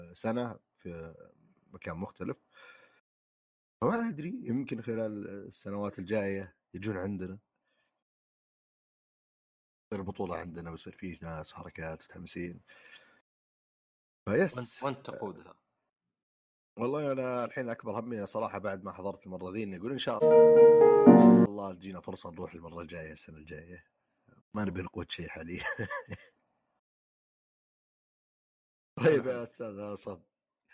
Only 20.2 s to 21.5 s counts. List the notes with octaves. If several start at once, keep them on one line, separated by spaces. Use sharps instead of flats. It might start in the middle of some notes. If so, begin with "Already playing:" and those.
Already playing: D#3 A#3 D#4
A#4
A#4
G#4
A#2 F#3 D4 F4 A#4